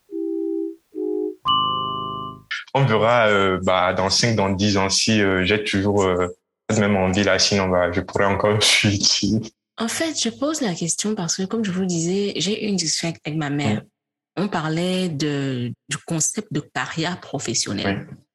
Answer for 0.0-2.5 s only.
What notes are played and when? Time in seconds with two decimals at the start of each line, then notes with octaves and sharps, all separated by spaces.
0.11 E4 G4
0.95 D#4 F#4 G#4
1.45 G#1 C3 C6 D6 F#7